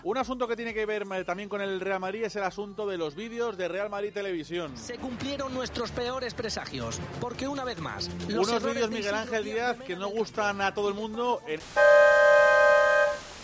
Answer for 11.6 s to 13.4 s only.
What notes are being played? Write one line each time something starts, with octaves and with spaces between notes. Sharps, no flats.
C5 D5 D#5 G#5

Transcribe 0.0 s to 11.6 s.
Un asunto que tiene que ver eh, también con el Real Madrid es el asunto de los vídeos de Real Madrid Televisión. Se cumplieron nuestros peores presagios, porque una vez más... los Unos vídeos de Miguel Ángel Díaz que no gustan a todo el mundo, en